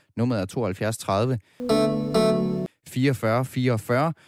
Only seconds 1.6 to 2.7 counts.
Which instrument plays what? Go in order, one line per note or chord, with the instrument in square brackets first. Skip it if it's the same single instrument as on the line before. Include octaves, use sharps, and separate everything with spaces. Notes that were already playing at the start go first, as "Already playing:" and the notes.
Already playing: [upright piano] B3
[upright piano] D3 [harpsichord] A3
[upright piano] F#3 [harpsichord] A3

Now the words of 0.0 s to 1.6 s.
Nummeret er 72 30